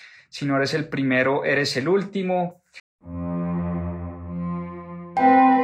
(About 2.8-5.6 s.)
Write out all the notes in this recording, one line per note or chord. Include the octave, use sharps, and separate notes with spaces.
F2
F3
C4 B4 G5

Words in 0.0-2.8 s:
Si no eres el primero, eres el último.